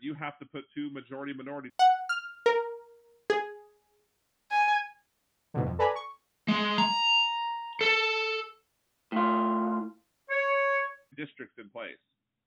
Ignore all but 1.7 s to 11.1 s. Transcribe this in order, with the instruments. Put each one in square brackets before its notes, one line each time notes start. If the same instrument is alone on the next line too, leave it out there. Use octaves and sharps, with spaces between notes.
[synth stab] F#5
F6
A#4
G#4
[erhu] G#5
[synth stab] G#2 B2 D3
F2
A4 B4 D5 G#5 A#5 B5
C#6
[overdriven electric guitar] G#3
A#5
A4
[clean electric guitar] A2 F4
[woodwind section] C#5